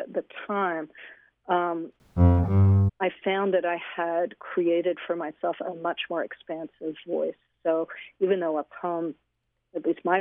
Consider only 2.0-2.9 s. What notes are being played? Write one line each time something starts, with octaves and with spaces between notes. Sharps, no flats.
F2
G2